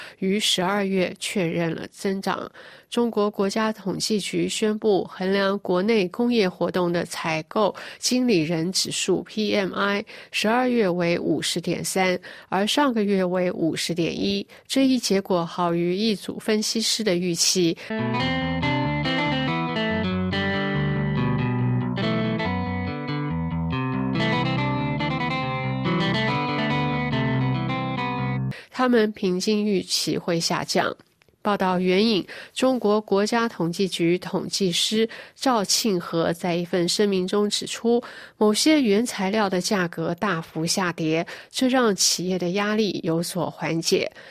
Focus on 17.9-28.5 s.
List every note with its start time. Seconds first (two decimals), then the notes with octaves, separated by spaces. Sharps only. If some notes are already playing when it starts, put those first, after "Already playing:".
Already playing: A3
17.99 B2
18.14 B3
18.20 E2 C4
18.41 E2
18.62 C3 D4
18.84 D2
19.05 E3 C4
19.18 D4
19.26 D2
19.32 C4
19.47 E3 B3
19.69 E3
19.76 A3
19.90 F#2
20.04 F#3
20.11 F#2
20.32 D3 G3
20.54 D3
20.75 D2
20.96 D2
21.17 B2
21.39 B2
21.60 B1
21.82 B1
21.98 G3
22.02 E3 A3
22.24 E3
22.39 A3
22.45 F#2 B3
22.66 F#2
22.87 D3
23.08 D3
23.30 E2
23.51 E2
23.72 C3
23.94 C2
24.15 E3 A3
24.32 C2 B3
24.45 C4
24.57 C3 D4
24.79 D2
25.00 E3 D4
25.10 C4
25.20 D2 B3
25.30 C4
25.43 C3
25.64 C2
25.85 E3 F#3
26.00 G3
26.07 C2
26.14 A3
26.28 D3 B3
26.48 D3
26.58 A3
26.70 D2 B3
26.91 D2
27.12 C3 A3
27.34 C2
27.41 B3
27.55 E3
27.69 C4
27.76 C2
27.97 C3 B3
28.19 C2